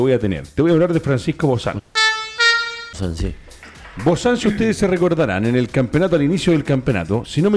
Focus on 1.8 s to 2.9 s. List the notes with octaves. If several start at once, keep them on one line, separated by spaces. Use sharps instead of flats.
A4
A#4